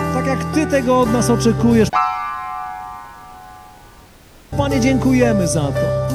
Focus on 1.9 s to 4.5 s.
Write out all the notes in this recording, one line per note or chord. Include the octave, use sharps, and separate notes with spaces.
F#5 G#5 A#5 C6 D6 E6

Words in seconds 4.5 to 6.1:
Panie, dziękujemy za to.